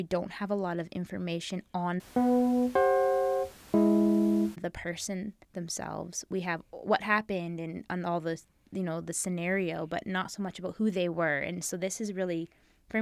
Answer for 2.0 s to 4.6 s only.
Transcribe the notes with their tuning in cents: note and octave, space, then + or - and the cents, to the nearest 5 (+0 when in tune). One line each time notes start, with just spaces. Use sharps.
B3 +0 B4 +15
G4 +5 C5 +30 F#5 +0
G#3 +0 E4 +0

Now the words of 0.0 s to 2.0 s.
don't have a lot of information on